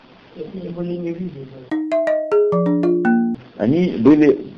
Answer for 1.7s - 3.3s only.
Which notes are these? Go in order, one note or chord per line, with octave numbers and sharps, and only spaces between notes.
D#4
E5
D#5
G#4
F3
D4
F4
A#3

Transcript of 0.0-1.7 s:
Они были невидимы.